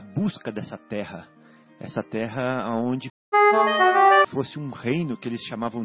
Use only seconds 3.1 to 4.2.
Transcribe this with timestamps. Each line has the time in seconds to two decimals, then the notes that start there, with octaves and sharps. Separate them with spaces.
3.33 G#4
3.52 A3
3.67 D#5
3.79 F#4
3.95 G4
4.11 D5